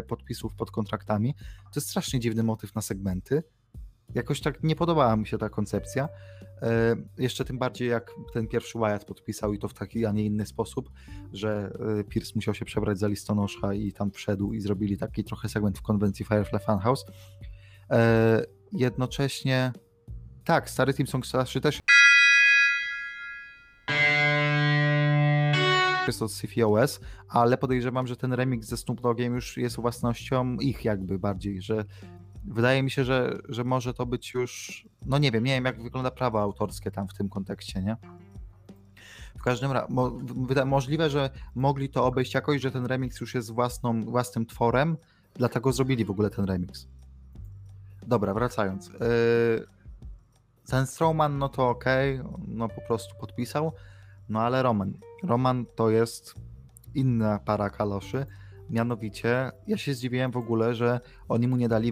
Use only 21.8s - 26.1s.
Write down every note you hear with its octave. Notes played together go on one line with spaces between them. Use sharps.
F6 G#6 B6 C7 D#7
D3
F#4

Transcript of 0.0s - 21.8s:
podpisów pod kontraktami. To jest strasznie dziwny motyw na segmenty. Jakoś tak nie podobała mi się ta koncepcja. E, jeszcze tym bardziej jak ten pierwszy Wyatt podpisał i to w taki, a nie inny sposób, że e, Pierce musiał się przebrać za listonosza i tam wszedł i zrobili taki trochę segment w konwencji Firefly Funhouse. E, jednocześnie tak, stary Team Song starszy też